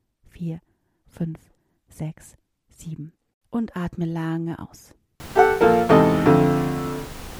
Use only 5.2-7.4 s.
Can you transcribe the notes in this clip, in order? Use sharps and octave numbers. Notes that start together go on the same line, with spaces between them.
G4 A4 F#5
A#2 F3 A#3 A4 A#4
E2 G#2 C3 A4 D#5
F2 D3 A3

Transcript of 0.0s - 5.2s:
vier, fünf, sechs, sieben, Und atme lange aus.